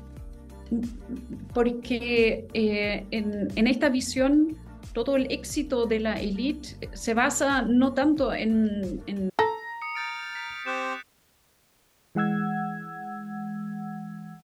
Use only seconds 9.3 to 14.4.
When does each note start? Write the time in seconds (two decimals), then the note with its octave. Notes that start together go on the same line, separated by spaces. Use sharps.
9.39 A4 A#5 A#6
9.82 D#6 C#7
9.95 F6 G6 A6 D7
10.35 G6 B6
10.66 C4 G4 C5 D#6 F#6 E7
12.15 E3 G#3 F#5 E6 G#6